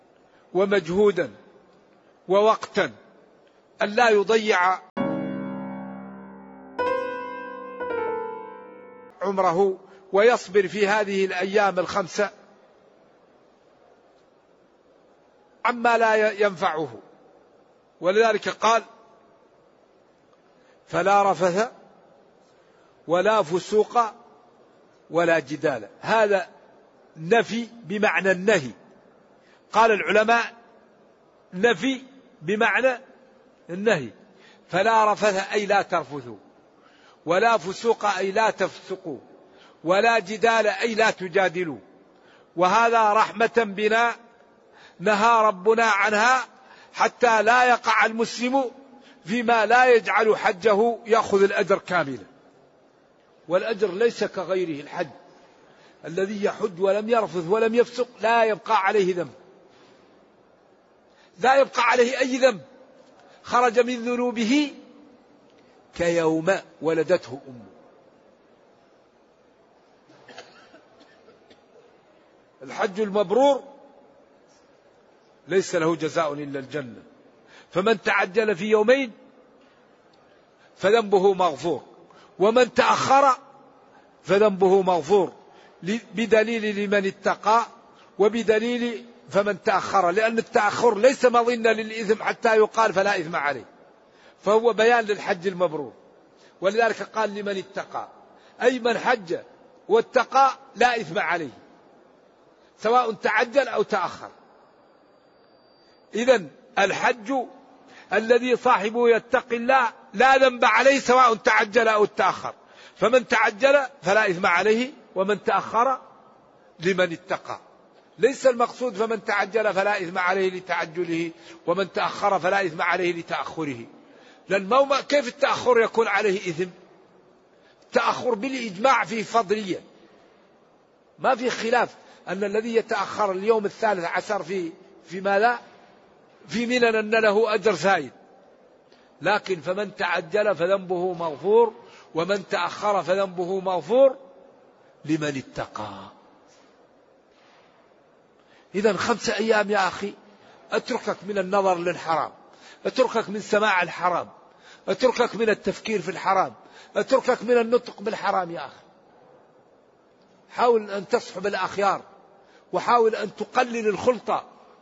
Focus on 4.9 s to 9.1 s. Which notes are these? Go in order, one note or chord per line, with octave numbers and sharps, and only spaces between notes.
C2 C3 D#3 C#5
B4
C5
B4
A#4
A4
A#4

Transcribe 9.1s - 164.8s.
عمره ويصبر في هذه الأيام الخمسة عما لا ينفعه. ولذلك قال فلا رفث ولا فسوق ولا جدال. هذا نفي بمعنى النهي. قال العلماء نفي بمعنى النهي. فلا رفث أي لا ترفثوا ولا فسوق أي لا تفسقوا. ولا جدال أي لا تجادلوا وهذا رحمة بنا نهى ربنا عنها حتى لا يقع المسلم فيما لا يجعل حجه يأخذ الأجر كاملا. والأجر ليس كغيره الحج الذي يحج ولم يرفث ولم يفسق لا يبقى عليه ذنب. لا يبقى عليه أي ذنب. خرج من ذنوبه كيوم ولدته أمه. الحج المبرور ليس له جزاء إلا الجنة. فمن تعجل في يومين فذنبه مغفور. ومن تأخر فذنبه مغفور. بدليل لمن اتقى وبدليل فمن تأخر. لأن التأخر ليس مظنة للإثم حتى يقال فلا إثم عليه. فهو بيان للحج المبرور. ولذلك قال لمن اتقى. أي من حج واتقى لا إثم عليه. سواء تعجل أو تأخر. إذا الحج الذي صاحبه يتقي الله لا ذنب عليه سواء تعجل أو تأخر. فمن تعجل فلا إثم عليه ومن تأخر لمن اتقى. ليس المقصود فمن تعجل فلا إثم عليه لتعجله ومن تأخر فلا إثم عليه لتأخره. لأن كيف التأخر يكون عليه إثم؟ التأخر بالإجماع فيه فضلية. ما في خلاف. أن الذي يتأخر اليوم الثالث عشر في في ماذا؟ في منن أن له أجر زايد. لكن فمن تعجل فذنبه مغفور ومن تأخر فذنبه مغفور لمن اتقى. إذا خمسة أيام يا أخي أتركك من النظر للحرام أتركك من سماع الحرام أتركك من التفكير في الحرام أتركك من النطق بالحرام يا أخي. حاول أن تصحب الأخيار. وحاول أن تقلل الخلطة